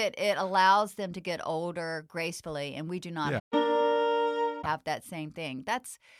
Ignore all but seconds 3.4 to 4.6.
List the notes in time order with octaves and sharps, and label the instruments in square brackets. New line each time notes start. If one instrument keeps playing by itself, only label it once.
[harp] D4 [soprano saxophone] A#4